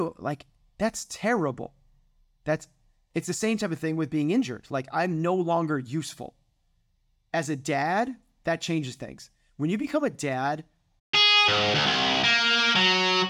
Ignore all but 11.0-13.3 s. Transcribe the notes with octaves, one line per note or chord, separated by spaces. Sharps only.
G#4
G#2
D2
C2
A#3
F#3